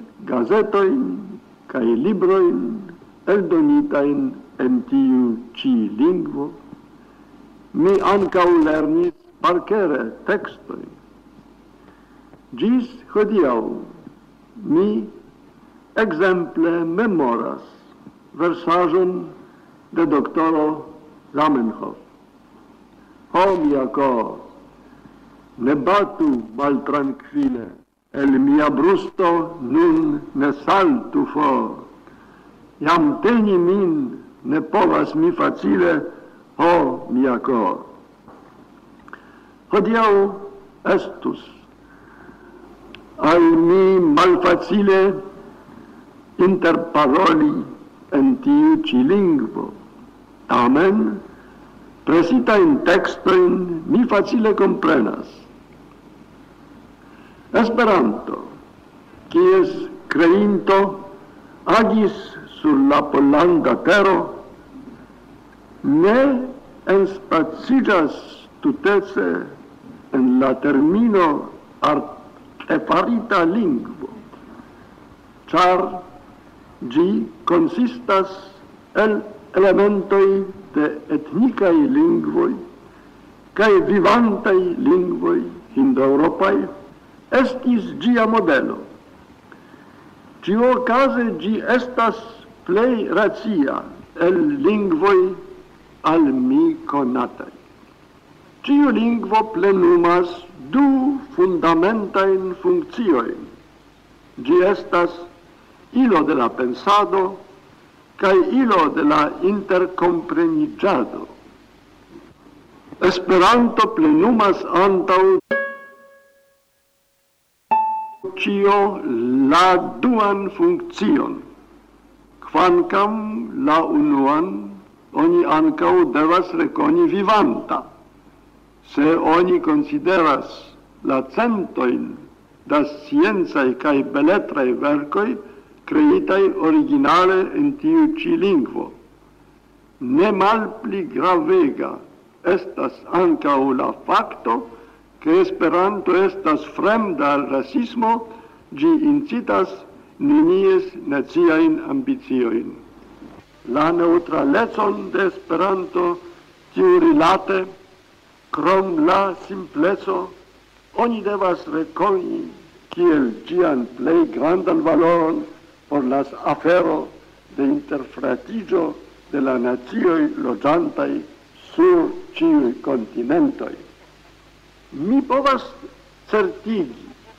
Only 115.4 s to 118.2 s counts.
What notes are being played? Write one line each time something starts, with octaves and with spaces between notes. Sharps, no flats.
C#5
A5